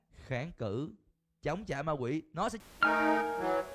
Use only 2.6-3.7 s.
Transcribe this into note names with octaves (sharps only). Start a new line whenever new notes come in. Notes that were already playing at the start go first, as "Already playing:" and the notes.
A3 D#4 A#4 G#5 F6
E3 F#3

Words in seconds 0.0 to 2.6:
kháng cự chống trả ma quỷ. Nó sẽ